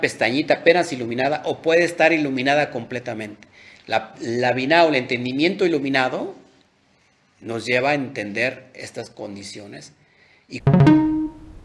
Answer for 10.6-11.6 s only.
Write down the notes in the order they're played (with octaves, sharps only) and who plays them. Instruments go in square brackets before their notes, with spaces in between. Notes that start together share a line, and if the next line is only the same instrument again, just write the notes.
[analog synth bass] C#3
F#3
C#3
D#4